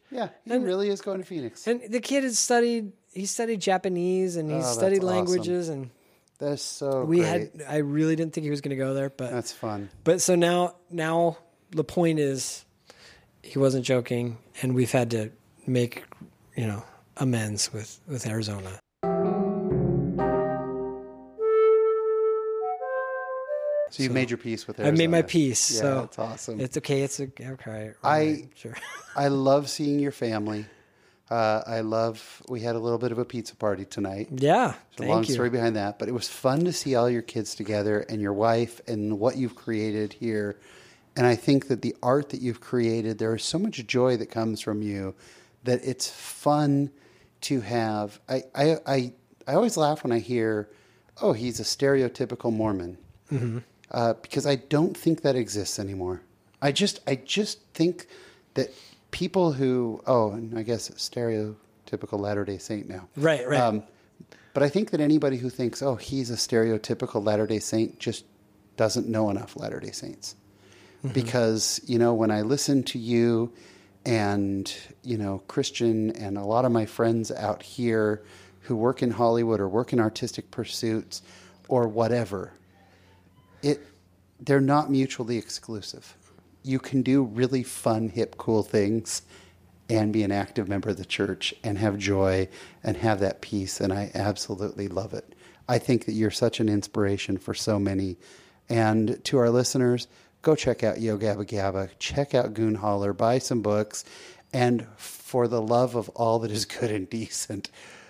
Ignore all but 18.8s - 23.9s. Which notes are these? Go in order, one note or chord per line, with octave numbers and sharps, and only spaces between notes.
F3 G4 E5
F3 G3 G#3 F#4
B1 C#3 F3 F#3
C4 G4 D#5 G5 A#5
A4
A4
F#5
C5
D5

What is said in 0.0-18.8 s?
Yeah, he really is going to Phoenix. And the kid had studied. He studied Japanese and he Oh, studied awesome. languages. And That's so we great. had. I really didn't think he was going to go there, but That's fun. but so now, now the point is, he wasn't joking, and we've had to make, you know, amends with with Arizona.